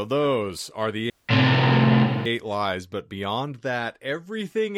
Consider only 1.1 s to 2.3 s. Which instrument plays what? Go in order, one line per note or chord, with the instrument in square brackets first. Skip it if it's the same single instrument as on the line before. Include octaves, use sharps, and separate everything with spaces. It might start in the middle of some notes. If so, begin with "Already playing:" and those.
[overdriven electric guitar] A2 C3